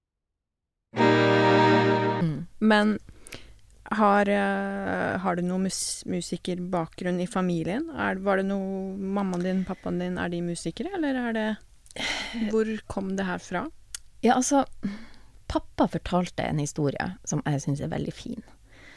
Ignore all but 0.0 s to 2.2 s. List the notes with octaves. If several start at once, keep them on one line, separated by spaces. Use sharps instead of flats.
A#2 G3 A#3 D#4